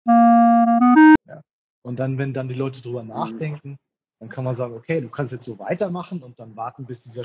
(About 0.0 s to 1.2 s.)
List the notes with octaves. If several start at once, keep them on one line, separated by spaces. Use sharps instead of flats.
A#3
A#3
B3
D#4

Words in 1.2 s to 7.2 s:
Ja? Und dann, wenn dann die Leute drüber mhm. nachdenken, dann kann man sagen, okay, du kannst jetzt so weitermachen und dann warten, bis dieser